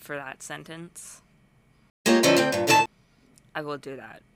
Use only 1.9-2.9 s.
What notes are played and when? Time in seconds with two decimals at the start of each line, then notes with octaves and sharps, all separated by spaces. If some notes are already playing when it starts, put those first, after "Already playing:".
2.06 G#3 A#3 F4 G4 C#5
2.23 D3 E3 F3 B3 C#4 D#4
2.36 D2 C4 G5
2.52 G2 A#2
2.67 D2 A2 D#3 A3 A4 A5